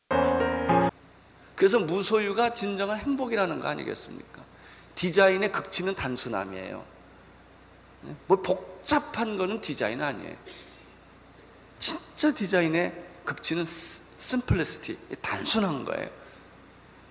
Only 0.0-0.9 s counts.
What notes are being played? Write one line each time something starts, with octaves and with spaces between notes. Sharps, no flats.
E2 E3 A#3 C#4 C5
A#4
A#2 F3 A#3 C#4 G#4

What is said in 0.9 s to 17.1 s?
그래서 무소유가 진정한 행복이라는 거 아니겠습니까? 디자인의 극치는 단순함이에요. 뭐 복잡한 거는 디자인 아니에요. 진짜 디자인의 극치는 simplicity, 단순한 거예요.